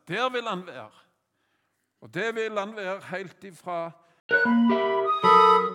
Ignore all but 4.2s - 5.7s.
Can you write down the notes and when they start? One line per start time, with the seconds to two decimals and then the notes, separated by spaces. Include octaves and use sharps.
4.31 A#4 B4 C#5 F#6
4.45 A#3 B5
4.69 G4 A#4 E5
5.04 D#6
5.24 F#3 A4 A#4 B5